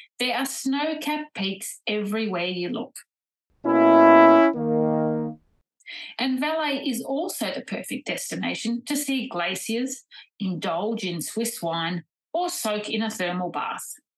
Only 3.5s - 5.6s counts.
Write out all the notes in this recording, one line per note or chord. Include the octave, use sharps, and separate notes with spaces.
B2 A#3 C#4 E4
D#3 A#3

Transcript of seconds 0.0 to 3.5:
there are snow capped peaks everywhere you look.